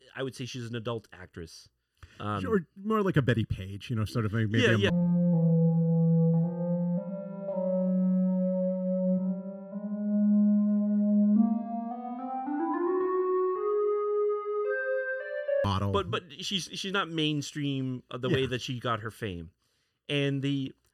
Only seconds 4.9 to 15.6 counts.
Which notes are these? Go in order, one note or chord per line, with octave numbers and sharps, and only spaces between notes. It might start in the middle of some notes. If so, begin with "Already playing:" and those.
Already playing: F3
E3
E3
F3
G3
G3
F#3
G3
G#3
A#3
B3
C4
D4
E4
F4
F#4
F#4
G#4
C5
D5
C#5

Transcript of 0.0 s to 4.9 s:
I would say she's an adult actress. Um, or more like a Bettie Page, you know, sort of maybe yeah, a yeah,